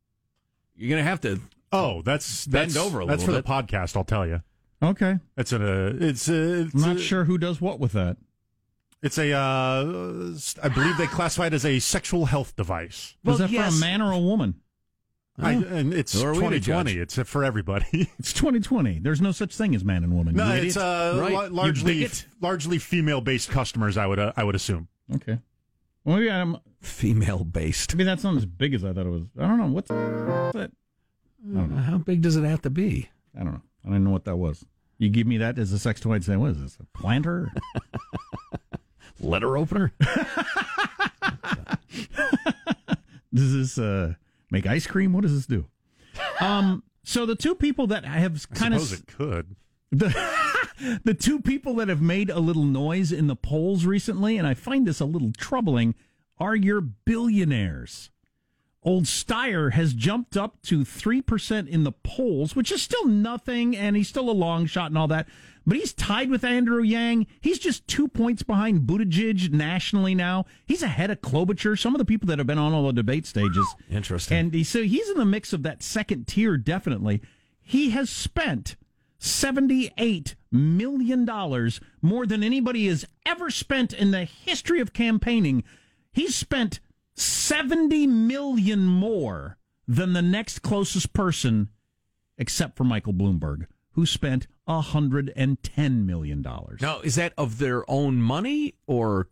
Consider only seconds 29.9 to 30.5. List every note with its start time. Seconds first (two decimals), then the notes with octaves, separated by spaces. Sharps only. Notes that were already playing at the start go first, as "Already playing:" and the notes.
Already playing: A#2 G#3 D#4 A#4
30.26 C3 F3 C4 C5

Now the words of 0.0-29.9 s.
You're going to have to. Oh, that's Bend that's, over a That's for little the podcast. I'll tell you. Okay, It's a. It's a. It's I'm not a, sure who does what with that. It's a. Uh, I believe they classify it as a sexual health device. Was Well, that yes. for a man or a woman? I, and it's Who are we to 2020. judge? It's for everybody. It's 2020. There's no such thing as man and woman. no, you it's idiot. uh, Right. la- You largely bigot. largely female based customers. I would uh, I would assume. okay. Well, maybe I'm. Female based. Maybe that's not as big as I thought it was. I don't know. What's